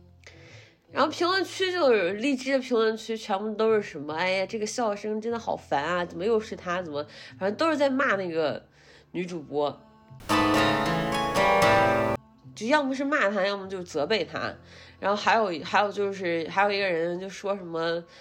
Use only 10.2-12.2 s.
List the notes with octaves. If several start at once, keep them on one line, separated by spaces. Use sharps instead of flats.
G#2 A3 B3 A5 B5
C#3 A3 F4 A#5
E3
C#5 G#5
G3 A#3 C#4
A2 C3 G3 A3 G4 A5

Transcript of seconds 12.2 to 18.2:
就要么是骂他，要么就是责备他，然后还有还有就是还有一个人就说什么